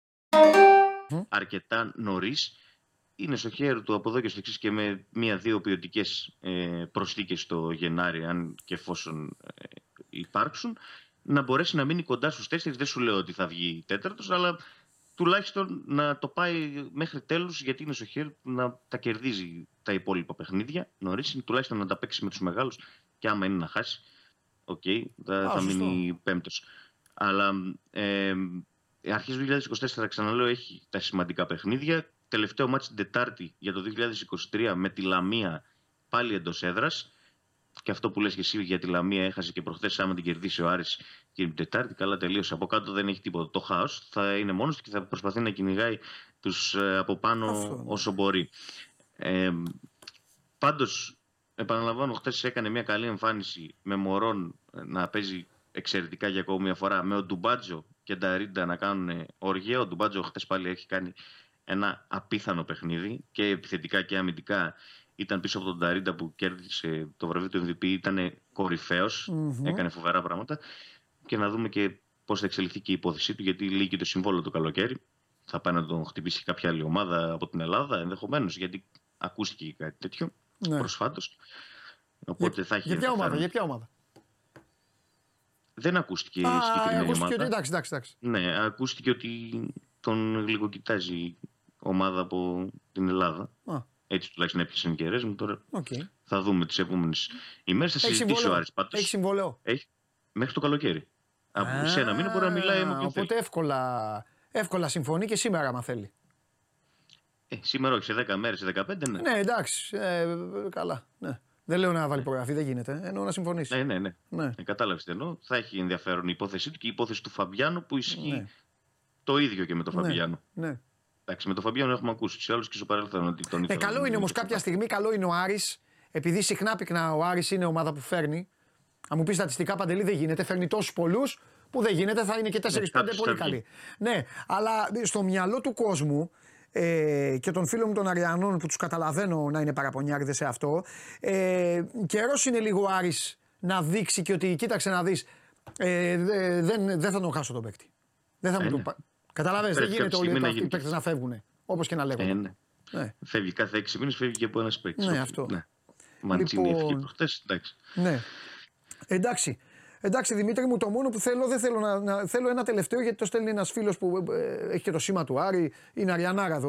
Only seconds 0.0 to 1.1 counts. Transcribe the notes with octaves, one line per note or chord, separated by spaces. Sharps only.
D#4
D5
G4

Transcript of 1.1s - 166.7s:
αρκετά νωρίς, είναι στο χέρι του από εδώ και στο εξής και με μία-δύο ποιοτικές ε, προσθήκες το Γενάρη, αν και εφόσον ε, υπάρξουν, να μπορέσει να μείνει κοντά στους τέσσερις. Δεν σου λέω ότι θα βγει τέταρτος, αλλά τουλάχιστον να το πάει μέχρι τέλους, γιατί είναι στο χέρι του να τα κερδίζει τα υπόλοιπα παιχνίδια νωρίς, τουλάχιστον να τα παίξει με τους μεγάλους και άμα είναι να χάσει, οκ, θα, Α, θα σωστό. μείνει πέμπτος. Αλλά ε, αρχές του 2024, ξαναλέω, έχει τα σημαντικά παιχνίδια. Τελευταίο ματς την Τετάρτη για το 2023 με τη Λαμία πάλι εντός έδρας. και αυτό που λες και εσύ για τη Λαμία έχασε και προχθές άμα την κερδίσει ο Άρης και την Τετάρτη, καλά τελείωσε. Από κάτω δεν έχει τίποτα. Το χάος θα είναι μόνος του και θα προσπαθεί να κυνηγάει τους ε, από πάνω Αυτό, ναι. όσο μπορεί. Ε, πάντως, επαναλαμβάνω, χθες έκανε μια καλή εμφάνιση με Μωρόν να παίζει εξαιρετικά για ακόμη μια φορά, με ο Ντουμπάτζο και Νταρίντα να κάνουν οργία. Ο Ντουμπάτζο χθες πάλι έχει κάνει ένα απίθανο παιχνίδι και επιθετικά και αμυντικά ήταν πίσω από τον Νταρίντα που κέρδισε το βραβείο του MVP, ήταν κορυφαίος, έκανε φοβερά πράγματα και να δούμε και πώς θα εξελιχθεί και η υπόθεσή του γιατί λύγει το συμβόλαιο το καλοκαίρι. Θα πάει να τον χτυπήσει κάποια άλλη ομάδα από την Ελλάδα ενδεχομένως, γιατί ακούστηκε και κάτι τέτοιο Ναι. προσφάτως. Οπότε Για, θα έχει για ποια ομάδα, ενδιαφέρον. για ποια ομάδα; Δεν ακούστηκε η Α, συγκεκριμένη ακούστηκε ομάδα. ότι εντάξει, εντάξει, εντάξει. Ναι, ακούστηκε ότι τον γλυκοκοιτάζει ομάδα από την Ελλάδα. Α, Έτσι τουλάχιστον έπιασαν οι κεραίες μου. Τώρα οκ. θα δούμε τις επόμενες ημέρες. Θα Έχει συζητήσει ο συμβόλαιο; Άρης πάντως. Έχει συμβόλαιο; Έχει μέχρι το καλοκαίρι. Από σε ένα μήνα μπορεί να μιλάει με Α, ποιον θέλει. Οπότε εύκολα, εύκολα συμφωνεί και σήμερα, άμα θέλει. Ε, σήμερα όχι, σε 10 μέρες, σε 15 ναι. Ναι, εντάξει. Ε, καλά. Ναι. Δεν λέω να βάλει υπογραφή, δεν γίνεται. Εννοώ να συμφωνήσει. Ναι, ναι, ναι. Ναι. Ε, Κατάλαβες τι εννοώ. Θα έχει ενδιαφέρον η υπόθεσή του και η υπόθεση του Φαμπιάνου που ισχύει Ναι. το ίδιο και με τον Φαμπιάνου. Ναι. Εντάξει, με τον Φαμπιάνου έχουμε ακούσει του άλλους και στο παρελθόν ότι τον Ε, ήθελαν καλό να είναι όμως τον κάποια στιγμή, καλό είναι ο Άρης, επειδή συχνά πυκνά ο Άρης είναι ομάδα που φέρνει. Αν μου πεις στατιστικά παντελή δεν γίνεται, φέρνει τόσους πολλούς που δεν γίνεται, θα είναι και 4-5 κάποιος πολύ θα βγει. καλοί. Ναι, αλλά στο μυαλό του κόσμου ε, και των φίλων μου των Αριανών που τους καταλαβαίνω να είναι παραπονιάριδες σε αυτό, ε, καιρός είναι λίγο ο Άρης να δείξει και ότι κοίταξε να δεις, ε, δε- δεν, δεν θα τον χάσω τον παίκτη. Δεν θα μου Ε, τον. ναι. πα- Καταλαβαίνεις, δεν Πρέπει γίνεται κάποια όλοι στιγμή να αυτοί οι γίνει. παίκτες να φεύγουν. Όπως και να λέγονται. Ε, ναι. Ναι. Φεύγει κάθε 6 μήνες, φεύγει και από ένας παίκτης. Ναι, αυτό. Ναι. Μαντσίνη Λοιπόν- έφυγε προχτές. Εντάξει. Ναι. Εντάξει. Εντάξει, Δημήτρη μου, το μόνο που θέλω, δεν θέλω να, να- θέλω ένα τελευταίο γιατί το στέλνει ένας φίλος που ε, έχει και το σήμα του Άρη, είναι Αριανάρα εδώ